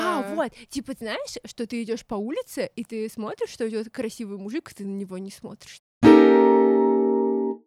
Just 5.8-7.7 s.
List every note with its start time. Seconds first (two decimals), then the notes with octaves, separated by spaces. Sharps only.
6.03 A#3 C#4 D#4 G4 A4 A#4